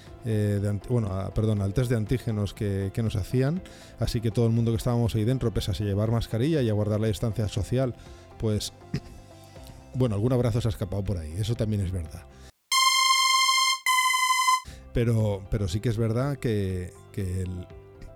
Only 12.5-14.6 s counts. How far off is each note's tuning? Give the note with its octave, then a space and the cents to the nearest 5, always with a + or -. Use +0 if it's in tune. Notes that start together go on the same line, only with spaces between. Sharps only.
C6 +10
C6 -35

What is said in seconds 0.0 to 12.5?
eh, bueno, perdón, al test de antígenos que, nos hacían. Así que todo el mundo que estábamos ahí dentro, pese a llevar mascarilla y a guardar la distancia social, pues, bueno, algún abrazo se ha escapado por ahí, eso también es verdad.